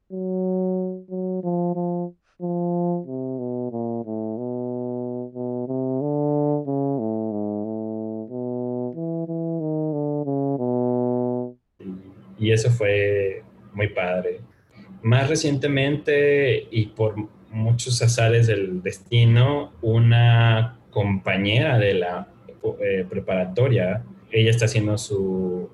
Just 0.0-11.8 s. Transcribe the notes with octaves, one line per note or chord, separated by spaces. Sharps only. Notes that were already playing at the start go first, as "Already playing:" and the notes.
F#3
F#3
F3
F3
F3
C3
B2
A#2
A2
B2
B2
C3
D3
C#3
A2
G#2
A2
B2
E3
E3
D#3
D3
C#3
B2